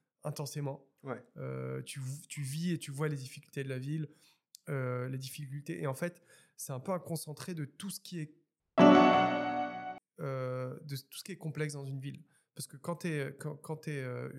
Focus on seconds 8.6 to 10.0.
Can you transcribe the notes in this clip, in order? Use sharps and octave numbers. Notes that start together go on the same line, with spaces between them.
B2 F#3 D4 E5
F#5
F#5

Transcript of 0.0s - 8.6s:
intensément. Ouais. Euh, tu, tu vis et tu vois les difficultés de la ville, euh, les difficultés. Et en fait, c'est un peu un concentré de tout ce qui est,